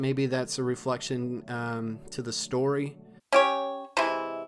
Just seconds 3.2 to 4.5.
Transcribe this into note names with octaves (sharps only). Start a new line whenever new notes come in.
C#4 G4 C#5
C3 E3 G#3 E4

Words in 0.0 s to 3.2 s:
Maybe that's a reflection um, to the story.